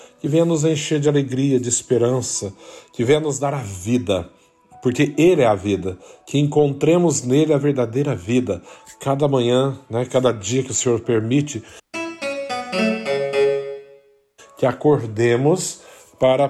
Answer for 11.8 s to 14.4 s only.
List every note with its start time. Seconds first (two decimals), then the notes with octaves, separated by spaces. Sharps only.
11.94 E4
12.22 C#4
12.50 B3
12.73 F#3
12.78 A3
13.06 C#3
13.33 C#3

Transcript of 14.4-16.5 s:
que acordemos para